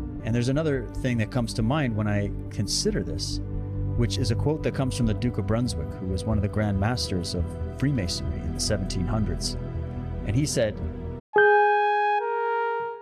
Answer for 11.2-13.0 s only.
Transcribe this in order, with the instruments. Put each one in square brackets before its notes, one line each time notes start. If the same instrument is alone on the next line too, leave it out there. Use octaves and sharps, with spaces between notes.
[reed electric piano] G#4 G6 [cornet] G#5
[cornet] A#4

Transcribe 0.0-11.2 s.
And there's another thing that comes to mind when I consider this, which is a quote that comes from the Duke of Brunswick, who was one of the Grand Masters of Freemasonry in the 1700s. And he said,